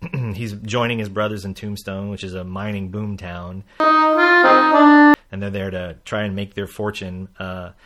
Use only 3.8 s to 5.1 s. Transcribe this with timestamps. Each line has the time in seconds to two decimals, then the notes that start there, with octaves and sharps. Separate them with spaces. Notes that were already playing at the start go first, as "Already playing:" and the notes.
Already playing: D#4
4.15 F4
4.44 C4 D#4
4.73 D4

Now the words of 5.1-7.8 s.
and they're there to try and make their fortune.